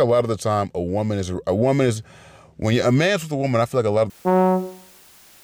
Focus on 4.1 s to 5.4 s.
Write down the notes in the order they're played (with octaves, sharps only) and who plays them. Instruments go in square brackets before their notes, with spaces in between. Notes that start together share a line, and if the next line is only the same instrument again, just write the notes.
[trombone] F#3